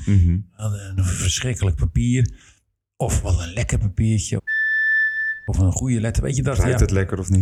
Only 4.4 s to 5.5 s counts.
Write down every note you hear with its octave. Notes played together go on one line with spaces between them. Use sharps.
A6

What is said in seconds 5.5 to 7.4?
Of een goede letter. Weet je dat? Ruikt ja, het lekker of niet?